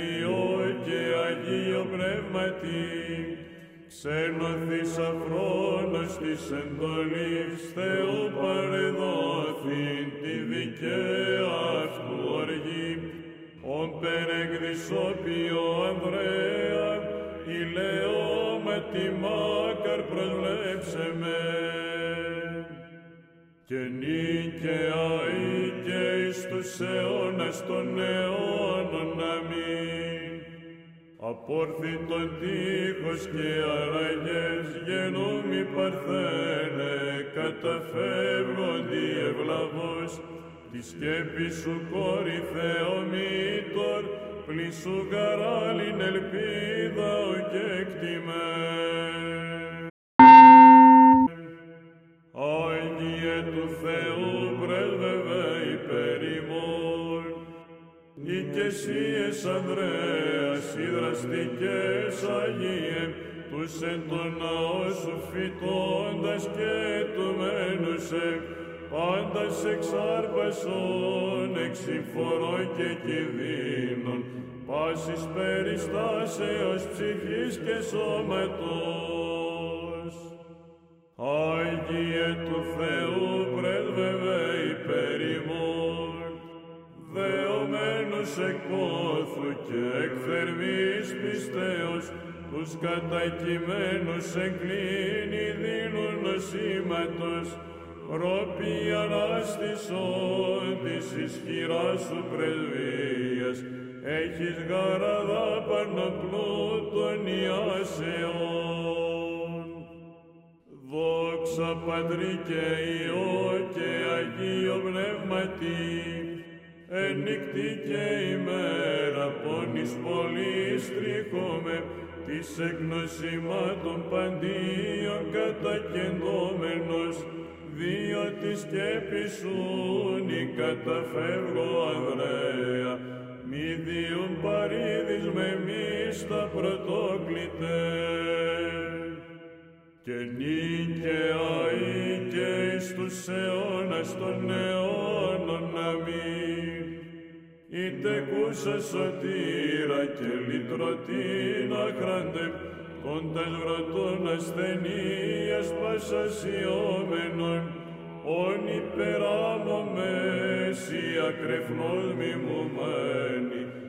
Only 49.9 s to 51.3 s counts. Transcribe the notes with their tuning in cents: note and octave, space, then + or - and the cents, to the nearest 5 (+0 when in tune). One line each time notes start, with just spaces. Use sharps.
C4 +0 A#5 -40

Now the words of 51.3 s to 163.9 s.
Άγιε του Θεού πρέσβευε υπέρ ημών, ή και εσείς Ανδρέας, οι δραστικές Αγίε, τους εν το ναό σου φυτώντας και του μένουσε, πάντας εξάρπασον, εξηφορών και κινδύνων, πάσης περιστάσεως ψυχής και σώματος. Άγιε του Θεού πρέσβευε υπέρ ημών, δεωμένος εκόθου και εκθερμής πιστέως, τους κατακειμένους εγκλίνει δίνουν νοσήματος, ρόπι ανάστησον της ισχυράς σου πρεσβείας, έχεις γαραδά πάνω πλούτων ιάσεων. Δόξα Πατρί και Υιό και Αγίο Πνεύματι, ενύκτη και ημέρα πόνης πολλής τριχόμε, της εγνωσιμάτων παντίων κατακεντώμενος, δύο τη σκέπη σου νη καταφεύγω Ανδρέα, μη διούν παρήδης με μη στα πρωτόκλητε. Και νίκαια ή και εις τους αιώνας των αιώνων αμήν. Είτε κούσα σωτήρα και λυτρωτήν αχράντε, κόντας βρωτών ασθενείας πασασιόμενων, όν υπεράμομες η ακρεφνός μιμουμένη,